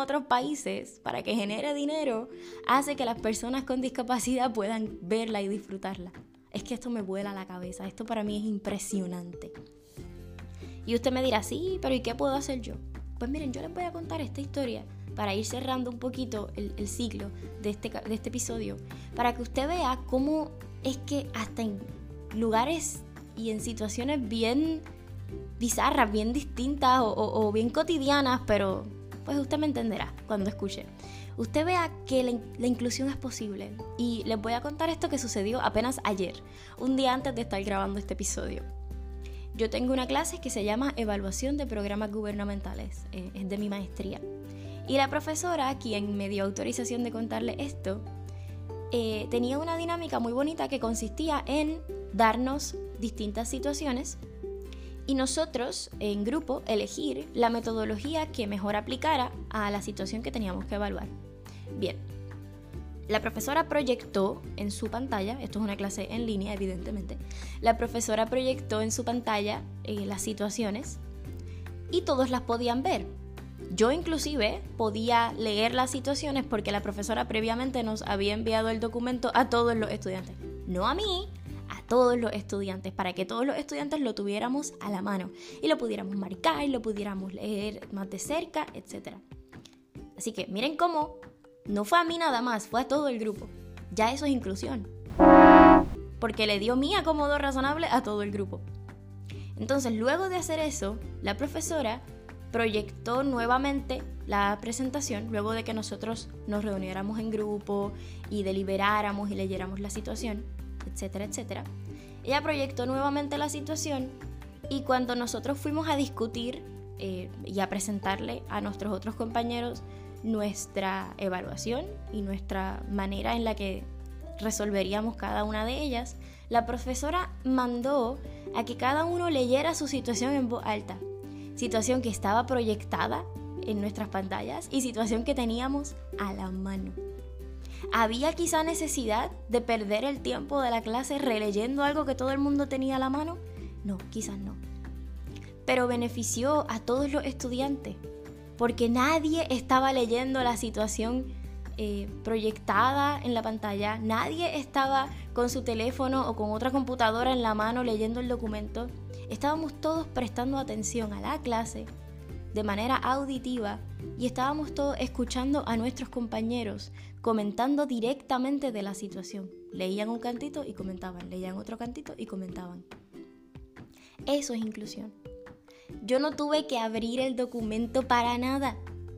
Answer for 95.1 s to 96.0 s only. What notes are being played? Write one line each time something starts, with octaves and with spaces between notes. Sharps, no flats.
F#3 C#4 D#4 E4